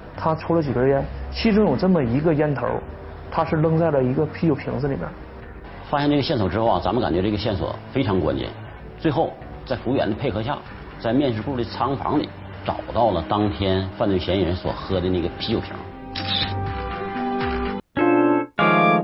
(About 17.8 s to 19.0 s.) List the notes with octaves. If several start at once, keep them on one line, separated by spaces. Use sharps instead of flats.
B2 C#4 D4 F4 A4 C5
D#3 F3 G#3 A3 C#5 F5 D6